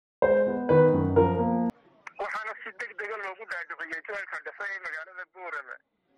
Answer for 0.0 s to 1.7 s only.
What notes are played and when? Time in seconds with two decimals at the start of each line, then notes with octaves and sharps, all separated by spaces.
0.22 G#3 C5
0.47 B3
0.69 D#3 B4
0.93 F#2
1.16 F3 A#4
1.39 A#3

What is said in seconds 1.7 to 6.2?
waxaana si deg dega loogu dhaadhiciyey jeelka dhexe ee magaalada boorama